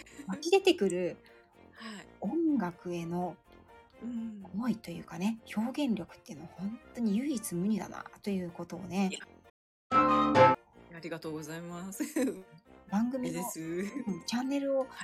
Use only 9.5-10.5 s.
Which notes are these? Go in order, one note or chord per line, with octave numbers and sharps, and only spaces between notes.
D2 C4 E6
D#6
C3 E3 C4 A5